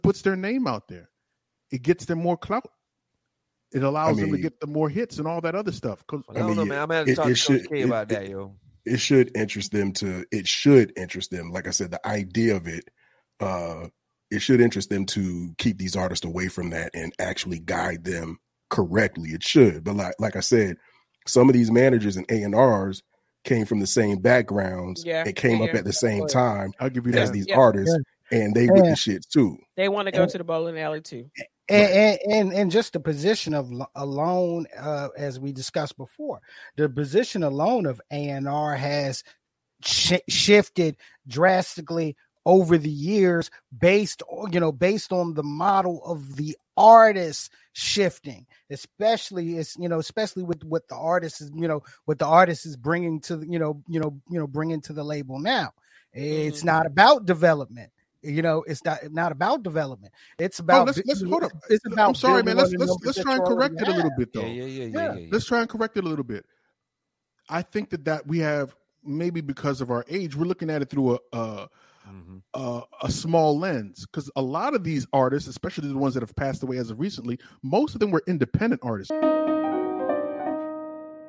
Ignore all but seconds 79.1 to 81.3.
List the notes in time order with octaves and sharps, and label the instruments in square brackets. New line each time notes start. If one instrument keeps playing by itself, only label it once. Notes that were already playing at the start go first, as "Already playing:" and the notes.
Already playing: [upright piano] D#4 D#5
D#4 D#5
D#4 D#5
G5
F#4 F#5
C5
D4 D5
F#5
D#4 D#5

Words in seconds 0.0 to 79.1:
puts their name out there. It gets them more clout. It allows them to get the more hits and all that other stuff. 'Cause- Well, I I don't mean, know, man. I'm gonna it- talk it to should- Coach K it- about that, yo. it should interest them to it should interest them like i said the idea of it uh it should interest them to keep these artists away from that and actually guide them correctly it should but like like i said some of these managers and a&rs came from the same backgrounds Yeah, and came up at the same time I'll give you as that. these Yeah. artists and they with the shit too They want to go And- to the bowling alley too. And, and and and just the position of alone uh, as we discussed before the position alone of a&r has sh- shifted drastically over the years based on you know based on the model of the artist shifting especially it's you know especially with what the artist is you know what the artist is bringing to the you know you know you know bringing to the label now. It's Mhm. not about development you know it's not not about development it's Oh, about let's, let's hold up. it's about I'm sorry, man. Let's let's let's try and correct it a little bit, though. yeah, yeah, yeah, Yeah. yeah. yeah. Let's try and correct it a little bit. I think that that we have maybe because of our age, we're looking at it through a a, Mhm. a, a small lens because a lot of these artists, especially the ones that have passed away as of recently, most of them were independent artists.